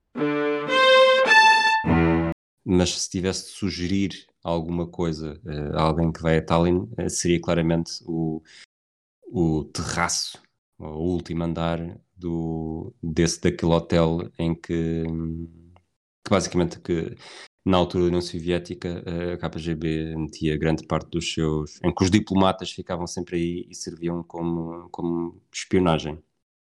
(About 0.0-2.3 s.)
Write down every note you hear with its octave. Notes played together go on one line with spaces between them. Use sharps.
D3
C5
A5
E2